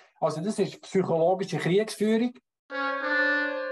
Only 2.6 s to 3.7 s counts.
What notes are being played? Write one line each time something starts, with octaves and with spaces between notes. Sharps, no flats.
C#4 C5
C#5
D4 C5
C#5
C#5
C5
C#5
C5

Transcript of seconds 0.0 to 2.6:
Also das ist psychologische Kriegsführung,